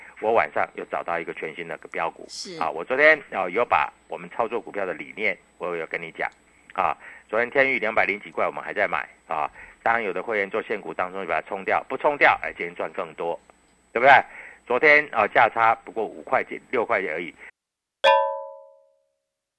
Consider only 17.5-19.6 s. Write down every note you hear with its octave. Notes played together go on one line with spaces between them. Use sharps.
C#5 D#5 A5 B5